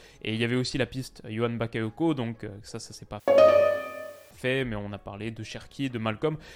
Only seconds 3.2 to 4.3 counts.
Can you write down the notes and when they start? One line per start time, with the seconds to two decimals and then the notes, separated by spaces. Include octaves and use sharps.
3.28 C#5
3.38 D#5
3.48 D5